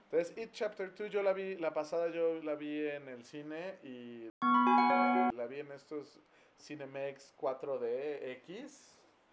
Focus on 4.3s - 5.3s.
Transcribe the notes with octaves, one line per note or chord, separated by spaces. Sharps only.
B3 C#6
B5
F#4 G#5
F#5
B3 C#5
F#5
F#4